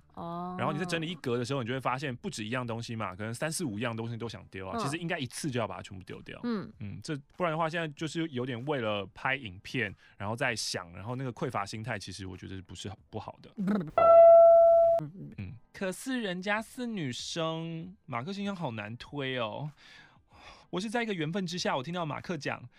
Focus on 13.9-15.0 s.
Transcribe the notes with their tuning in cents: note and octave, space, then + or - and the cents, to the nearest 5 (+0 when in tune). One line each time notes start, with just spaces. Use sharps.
E5 +30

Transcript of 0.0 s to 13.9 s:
哦。然后你在整理一格的时候，你就会发现不止一样东西嘛，可能三四五样东西都想丢啊。其实应该一次就要把它全部丢掉。嗯嗯，这不然的话，现在就是有点为了拍影片，然后再想，然后那个匮乏心态，其实我觉得是不是不好的。